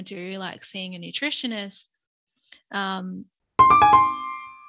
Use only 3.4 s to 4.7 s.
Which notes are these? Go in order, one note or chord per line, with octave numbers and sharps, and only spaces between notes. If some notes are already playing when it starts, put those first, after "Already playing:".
C6
D6
G#5
C6